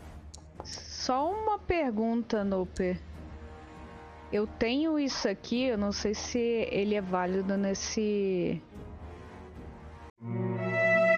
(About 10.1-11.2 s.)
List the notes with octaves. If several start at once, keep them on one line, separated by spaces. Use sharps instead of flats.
A#2 F#3
E5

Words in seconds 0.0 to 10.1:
Só uma pergunta, Noper. Eu tenho isso aqui, eu não sei se ele é válido nesse.